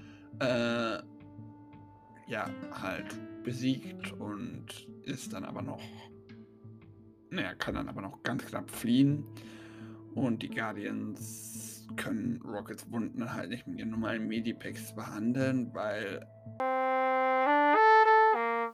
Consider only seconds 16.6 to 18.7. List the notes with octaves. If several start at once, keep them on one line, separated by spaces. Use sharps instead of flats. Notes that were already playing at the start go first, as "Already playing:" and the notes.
Already playing: C4
D4
A4
A4
A#3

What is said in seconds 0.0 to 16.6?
äh, ja, halt besiegt und ist dann aber noch, naja, kann dann aber noch ganz knapp fliehen. Und die Guardians können Rockets Wunden halt nicht mit ihren normalen Medipacks behandeln, weil